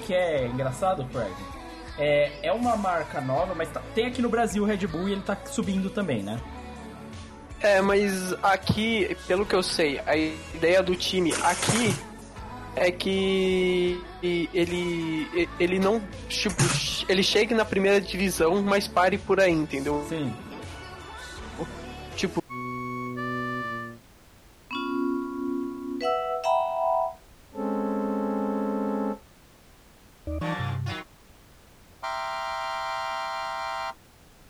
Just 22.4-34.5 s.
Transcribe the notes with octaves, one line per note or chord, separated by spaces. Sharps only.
B2 C#6
D5
A#2
B3 C#4 F4
B4 E5 F#5 E6
E5 F#5 G5 A#5 B5
G#3 C4 C#4 A4
D#2 D#4 D5
F#2 A#2 E3 F3 D#4 D5 C#6
G2 C3
D#3 F#3 F4
E5 G5 A#5 C6 D6 F6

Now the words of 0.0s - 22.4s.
que é engraçado, Fred? É, é uma marca nova, mas tá- tem aqui no Brasil o Red Bull e ele tá subindo também, né? É, mas aqui, pelo que eu sei, a ideia do time aqui é que ele ele não tipo, ele chegue na primeira divisão, mas pare por aí, entendeu? Sim. Tipo,